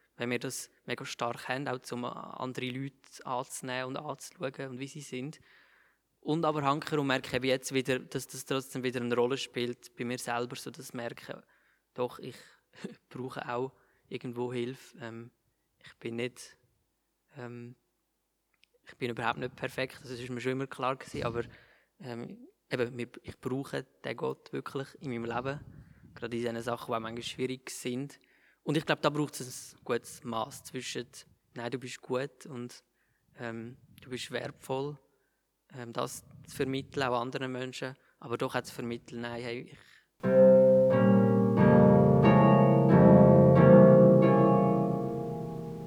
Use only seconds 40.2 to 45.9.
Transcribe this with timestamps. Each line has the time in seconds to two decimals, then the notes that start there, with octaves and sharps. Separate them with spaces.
40.23 C3 G3 C4
40.90 A#2 G3 A#3 C#4
41.57 F2 C#3 G3 A#3
42.22 F3 G#3 E4 A#4 C#5
42.89 F2 C#3 G3 C4 E4
43.55 C3 E3 G3 A#3 C#4
44.22 E3 A#3 F4 G#4 C#5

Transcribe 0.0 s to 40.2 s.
wenn wir das mega stark haben, auch um andere Leute anzunehmen und anzuschauen und wie sie sind. Und aber hanker und merke jetzt wieder, dass das trotzdem wieder eine Rolle spielt bei mir selber, so dass ich merke, doch, ich brauche auch irgendwo Hilfe. Ähm, ich bin nicht, ähm, ich bin überhaupt nicht perfekt, das ist mir schon immer klar gewesen, aber ähm, eben, ich brauche den Gott wirklich in meinem Leben, gerade in diesen Sachen, die manchmal schwierig sind. Und ich glaube, da braucht es ein gutes Maß zwischen, nein, du bist gut und ähm, du bist wertvoll ähm, das zu vermitteln, auch anderen Menschen, aber doch auch zu vermitteln, nein, hey, ich,